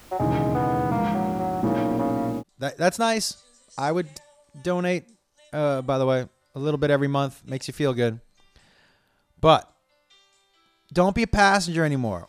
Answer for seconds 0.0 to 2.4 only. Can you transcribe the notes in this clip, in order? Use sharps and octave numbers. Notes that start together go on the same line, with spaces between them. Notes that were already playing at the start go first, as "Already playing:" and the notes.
F#3
E1 D#2 C#3 E3 G#3
B3
A#1 G#2 E3 A#3
F#3
F#3
B1 A#2 C#3 A#3 C#4 E4
C#3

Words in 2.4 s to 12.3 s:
That that's nice. I would donate uh, by the way, a little bit every month makes you feel good. But don't be a passenger anymore.